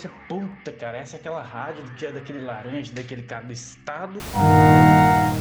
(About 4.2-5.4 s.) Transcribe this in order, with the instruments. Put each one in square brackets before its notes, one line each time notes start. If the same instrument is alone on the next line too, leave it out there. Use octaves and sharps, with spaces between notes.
[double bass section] G2 A#2 D#3 [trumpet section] F5 F#5 A#5